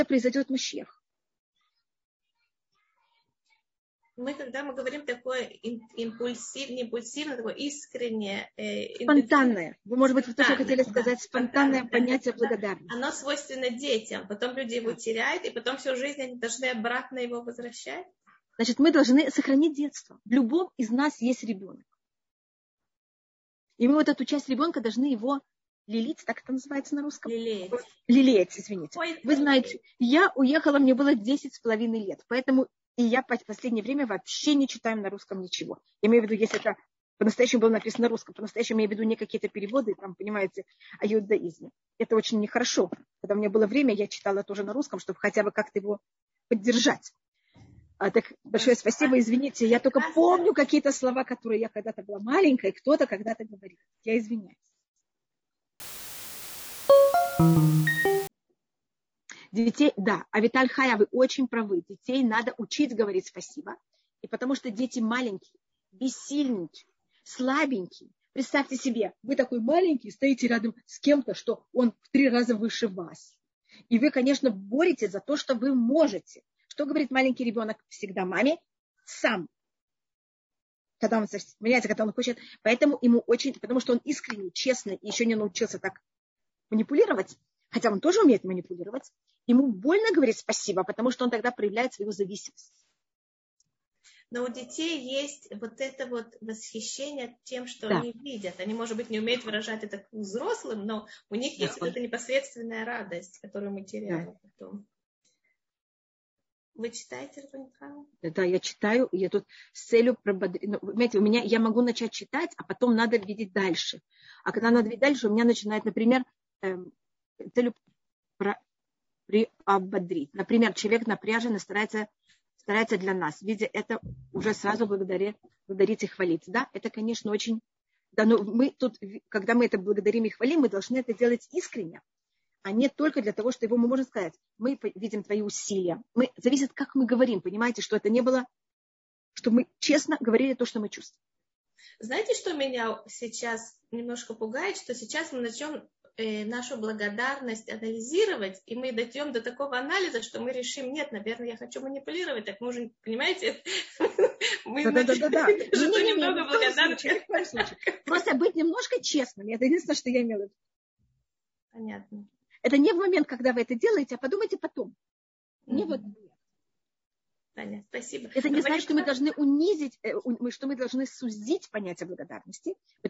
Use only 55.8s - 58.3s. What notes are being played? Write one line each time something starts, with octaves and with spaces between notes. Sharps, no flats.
C#5
F5
E3
D#3
A#6
G4